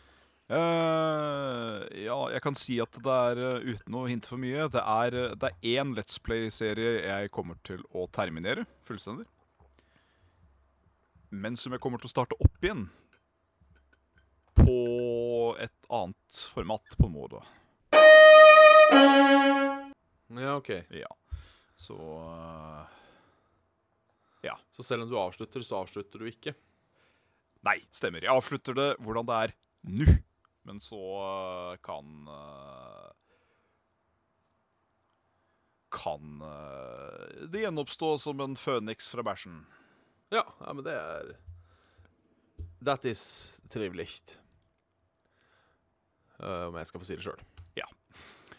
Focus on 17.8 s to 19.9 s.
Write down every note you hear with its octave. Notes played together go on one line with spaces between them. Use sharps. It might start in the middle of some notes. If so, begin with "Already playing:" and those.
D#5
C#4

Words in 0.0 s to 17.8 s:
Eh, ja, jeg kan si at det er, uh, uten å hinte for mye, det er, eh, det er én Let's Play-serie jeg kommer til å terminere fullstendig. Men som jeg kommer til å starte opp igjen på et annet format, på en måte.